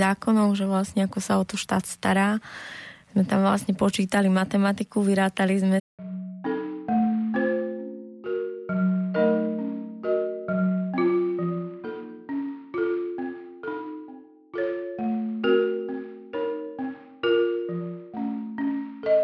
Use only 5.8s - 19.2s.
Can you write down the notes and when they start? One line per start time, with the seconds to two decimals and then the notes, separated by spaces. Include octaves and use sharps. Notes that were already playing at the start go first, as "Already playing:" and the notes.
5.99 F#3
6.44 C4 D#4 A4
6.88 A3
7.34 C4 F4 C5
7.79 C#4
8.24 F#4 A#4
8.69 F#3
9.14 A3 D#4 A#4 D#5
9.59 C#4
10.03 F#4 A#4 D#5
10.48 F#3
10.94 C4 F4
11.39 F3
11.84 A#3 D#4 A4
12.29 C#4
12.74 F4 A4
13.18 C4
13.63 D#4 A4
14.08 C4
14.54 F4 A4 C#5
14.99 A3
15.44 C4 F#4 A#4
15.88 C4
16.33 D#4 A#4 C#5
16.79 C4
17.23 F4 A#4
17.69 F3
18.14 A3 C#4
18.58 C#4
19.03 A4 D#5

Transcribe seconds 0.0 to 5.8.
zákonoch, že vlastne ako sa o to štát stará, sme tam vlastne počítali matematiku, vyrátali sme